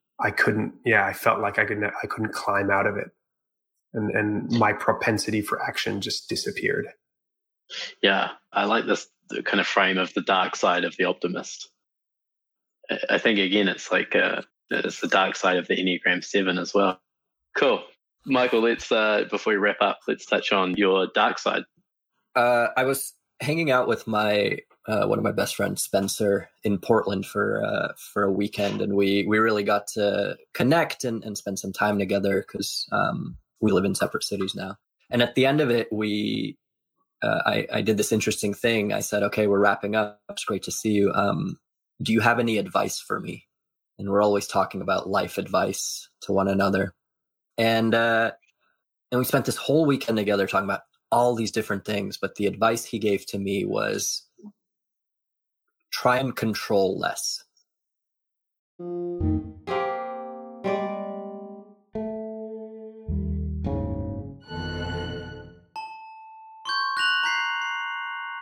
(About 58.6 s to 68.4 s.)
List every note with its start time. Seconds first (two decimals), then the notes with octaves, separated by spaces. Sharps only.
58.79 F3
59.20 F2 D#3 A3
59.67 A#3 C4 G4 G#4
60.64 G3 G#3 D5
61.95 A3
63.08 D#2 G3
63.64 F#1 G#2 C#3
64.46 G1 F2 B2 D#3 A4 F#6
65.76 A5
66.65 C6 C#6 G6
66.97 F#6 A#6 F7 F#7
67.23 A#5 G6 B6 C7
67.62 C7